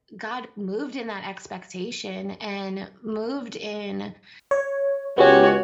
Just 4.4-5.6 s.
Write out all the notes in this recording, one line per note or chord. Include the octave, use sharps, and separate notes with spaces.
C#5
C#2 G#3 B3 C#4 F#4 G4 C#5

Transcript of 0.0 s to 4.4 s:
God moved in that expectation and moved in